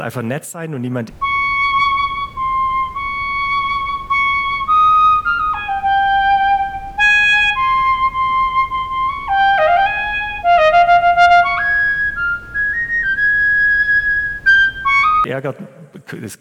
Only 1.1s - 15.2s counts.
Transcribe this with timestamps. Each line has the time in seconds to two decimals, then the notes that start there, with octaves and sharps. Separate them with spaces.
1.21 C#6
2.36 C6
2.95 C#6
4.10 C#6
4.67 D#6
5.25 F6
5.39 D#6
5.53 G#5
5.68 G5
5.83 G5
6.98 G#5
7.55 C6
8.13 C6
8.70 C6
8.89 C6
9.09 C#6
9.28 G5
9.58 D#5
9.67 F5
9.76 G5
9.86 G#5
10.43 F5
10.58 D#5
10.72 F5
10.86 F5
11.01 F5
11.15 F5
11.29 F5
11.44 C#6
11.58 G#6
12.16 F6
12.54 G#6
12.73 A#6
12.88 A#6
13.03 G6
13.16 G#6
14.46 G6
14.85 C#6
15.03 D#6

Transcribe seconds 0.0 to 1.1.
einfach nett sein und niemand